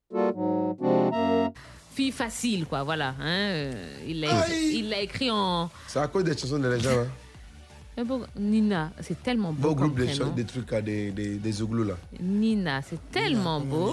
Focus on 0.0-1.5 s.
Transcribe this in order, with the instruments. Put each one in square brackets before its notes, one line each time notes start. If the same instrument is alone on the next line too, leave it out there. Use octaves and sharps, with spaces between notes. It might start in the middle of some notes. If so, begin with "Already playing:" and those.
[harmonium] G3 A#3 F4 F#4 A4
G#2 F#3
C3 F3 G#3 C4 D4 F#4
F#2 A#3 E5 A#5